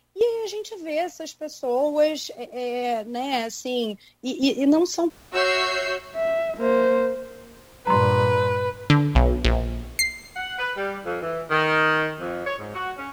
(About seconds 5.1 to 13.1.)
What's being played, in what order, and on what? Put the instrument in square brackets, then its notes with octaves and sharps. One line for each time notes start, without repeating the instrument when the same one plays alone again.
[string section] F#4 C#5 E5 E6 G6 C7
[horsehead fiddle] E5
A#3 C5
[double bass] G2 A#2 [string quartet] B4 [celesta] A#5 C6
[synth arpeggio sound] D3
B1
A#1
C7
[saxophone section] F#5
B4
G3
F2
E3
D#3
F2
C#5
G#2
F#4
C#4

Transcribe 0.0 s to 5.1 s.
E aí a gente vê essas pessoas, é, é né, assim, e, e, não são